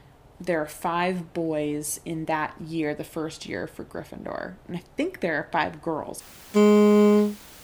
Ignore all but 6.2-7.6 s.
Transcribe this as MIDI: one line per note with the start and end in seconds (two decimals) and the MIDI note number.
6.55 7.28 56